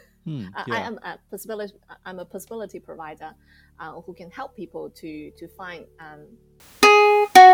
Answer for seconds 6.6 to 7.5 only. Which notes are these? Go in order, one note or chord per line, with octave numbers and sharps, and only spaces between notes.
G#4
F#4